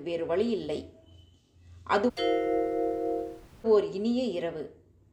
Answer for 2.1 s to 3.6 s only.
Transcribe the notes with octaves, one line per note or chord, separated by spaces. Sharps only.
E4 F#4 A#4 C5 F5